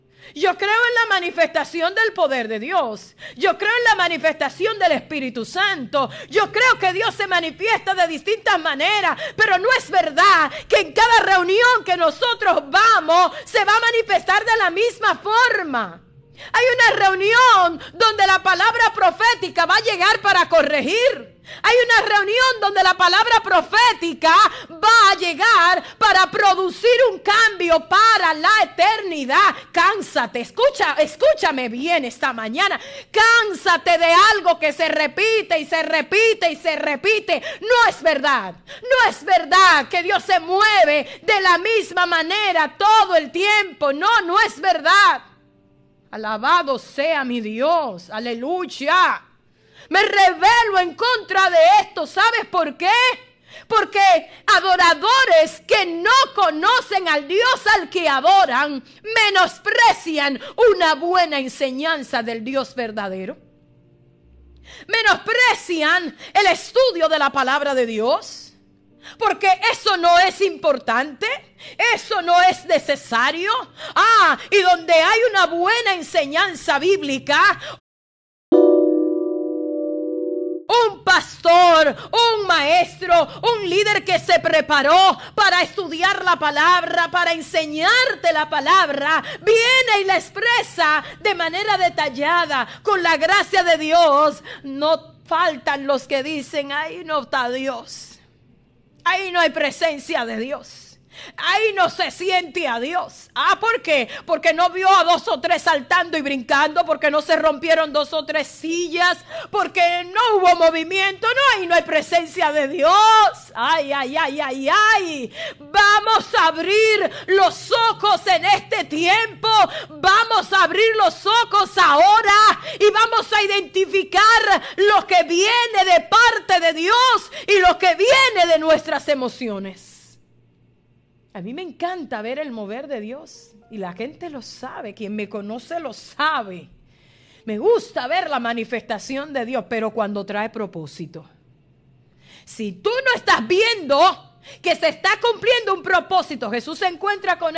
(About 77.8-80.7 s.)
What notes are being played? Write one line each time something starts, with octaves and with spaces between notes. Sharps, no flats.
D#4 F4 F#4 B4 D5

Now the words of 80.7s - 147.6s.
un pastor, un maestro, un líder que se preparó para estudiar la palabra, para enseñarte la palabra, viene y la expresa de manera detallada, con la gracia de Dios. No faltan los que dicen, ahí no está Dios. Ahí no hay presencia de Dios. Ahí no se siente a Dios. Ah, ¿por qué? Porque no vio a dos o tres saltando y brincando, porque no se rompieron dos o tres sillas, porque no hubo movimiento. No, ahí no hay presencia de Dios. Ay, ay, ay, ay, ay. Vamos a abrir los ojos en este tiempo. Vamos a abrir los ojos ahora y vamos a identificar lo que viene de parte de Dios y lo que viene de nuestras emociones. A mí me encanta ver el mover de Dios y la gente lo sabe, quien me conoce lo sabe. Me gusta ver la manifestación de Dios, pero cuando trae propósito. Si tú no estás viendo que se está cumpliendo un propósito, Jesús se encuentra con